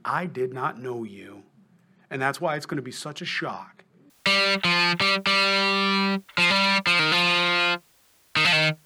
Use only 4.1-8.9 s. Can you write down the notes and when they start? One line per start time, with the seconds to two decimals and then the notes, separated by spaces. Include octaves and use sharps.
4.27 G3
4.64 F3
5.01 G3
5.27 G3
6.38 F3
6.50 G3
6.87 F3
6.99 D#3
7.12 F3
8.37 D#3
8.45 F3
8.52 D#3